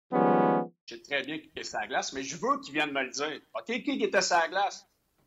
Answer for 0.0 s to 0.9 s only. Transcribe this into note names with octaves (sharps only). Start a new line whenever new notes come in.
D#3 F3 G3 G#3 B3 C#4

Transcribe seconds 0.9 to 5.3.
sais très bien qui était sur la glace. Mais je veux qu'ils viennent me le dire. OK, qui était sur la glace?